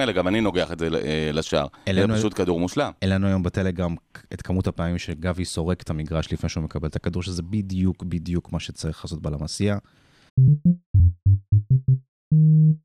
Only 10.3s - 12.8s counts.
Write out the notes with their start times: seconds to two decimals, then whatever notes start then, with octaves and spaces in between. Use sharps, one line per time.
10.37 C3
10.48 D3
10.65 F3
10.94 G2
11.00 F2
11.26 G2
11.52 G#2
11.70 C3
11.88 C3
12.32 D#3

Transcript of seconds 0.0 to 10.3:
האלה, גם אני נוגח את זה אה, לשער. זה העלינו- פשוט כדור מושלם. העלינו היום בטלגרם את כמות הפעמים שגבי סורק את המגרש לפני שהוא מקבל את הכדור, שזה בדיוק בדיוק מה שצריך לעשות בלמסיה.